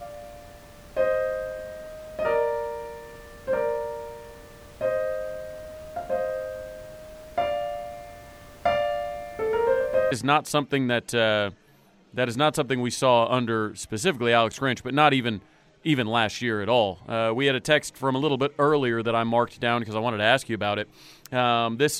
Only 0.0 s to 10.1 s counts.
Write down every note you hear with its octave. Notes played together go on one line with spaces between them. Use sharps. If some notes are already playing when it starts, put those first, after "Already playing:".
Already playing: D5 F5
C5 D#5
D#5
A#4 D5
C5
A#4 D5
C5 D#5
F5
C5 D#5
D5 F5
D5 F5
A4
A#4
C5
D5
C5 D#5